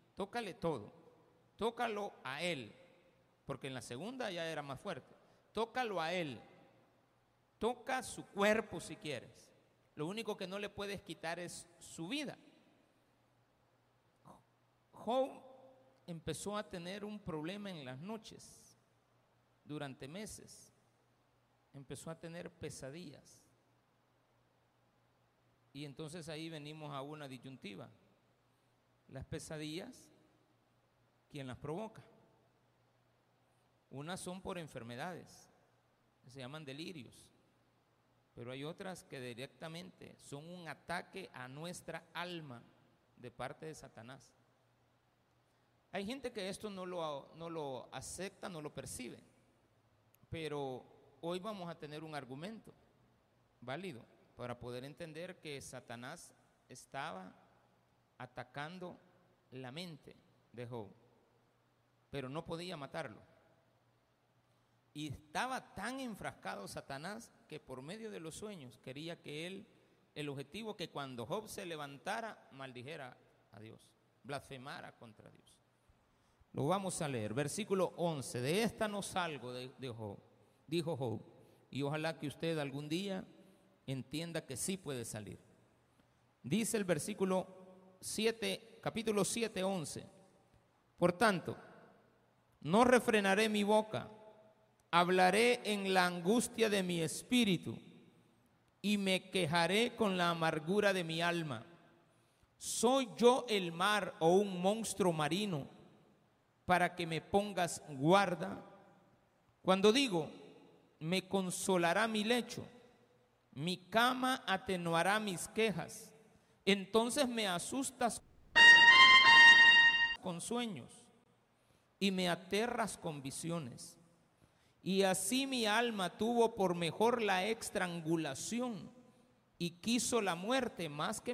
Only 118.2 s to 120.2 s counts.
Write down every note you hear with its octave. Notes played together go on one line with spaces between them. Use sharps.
A#5
C6
A#5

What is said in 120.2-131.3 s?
con sueños y me aterras con visiones. Y así mi alma tuvo por mejor la estrangulación y quiso la muerte más que